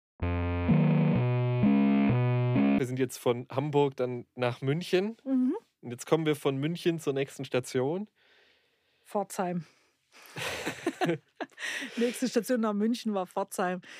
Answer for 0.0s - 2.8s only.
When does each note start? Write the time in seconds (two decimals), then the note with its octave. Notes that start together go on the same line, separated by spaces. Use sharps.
0.22 F2
0.68 D#3 F#3 A#3
1.15 B2
1.63 G#3 C#4
2.09 B2
2.55 G#3 C#4